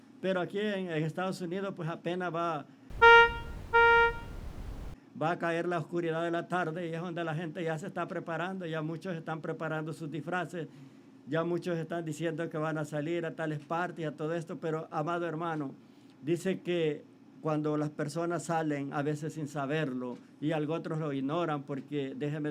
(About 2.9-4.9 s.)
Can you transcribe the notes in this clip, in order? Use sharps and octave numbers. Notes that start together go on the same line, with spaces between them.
A#4
A#4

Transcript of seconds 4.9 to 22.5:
va a caer la oscuridad de la tarde y es donde la gente ya se está preparando, ya muchos están preparando sus disfraces, ya muchos están diciendo que van a salir a tales partes, a todo esto, pero amado hermano, dice que cuando las personas salen a veces sin saberlo y algo otros lo ignoran porque déjeme